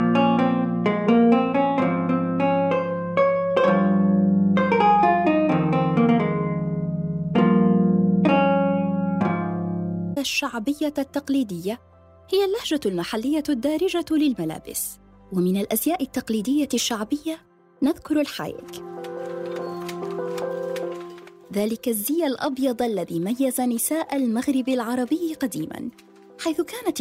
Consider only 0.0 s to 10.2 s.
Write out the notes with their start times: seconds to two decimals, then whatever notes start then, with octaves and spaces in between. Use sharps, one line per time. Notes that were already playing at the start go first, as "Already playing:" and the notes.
Already playing: A#2 F3
0.15 C#4
0.39 C4
0.86 G#3
1.08 A#3
1.32 C4
1.54 C#4
1.78 G#2 F3 C4
2.09 C4
2.40 C#4
2.71 C5
3.17 C#5
3.57 C5
3.64 G2 F3 C#5
4.57 C5
4.72 A#4
4.80 G#4
5.03 F4
5.26 D#4
5.49 F2 D#3 C4
5.73 C4
5.97 A#3
6.09 A#3
6.20 G#3
7.35 G2 F3 A#3
8.25 D#4
8.29 C#4
9.21 G#2 F3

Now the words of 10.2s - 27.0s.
الشعبية التقليدية هي اللهجة المحلية الدارجة للملابس. ومن الأزياء التقليدية الشعبية نذكر الحايك ذلك الزي الأبيض الذي ميز نساء المغرب العربي قديما حيث كانت